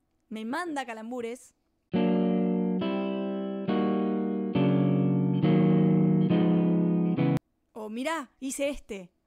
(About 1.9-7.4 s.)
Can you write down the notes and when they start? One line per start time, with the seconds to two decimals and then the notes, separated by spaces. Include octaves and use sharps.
1.94 F#3 A#3 D4
2.81 G3 C4 E4
3.68 G3 A#3 D#4 F#4
4.55 C#3 F#3 A#3 D4
5.43 D#3 F#3 A#3
6.30 F3 G#3 B3 D#4
7.17 C#3 E3 G#3 B3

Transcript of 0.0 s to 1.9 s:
me manda calambures.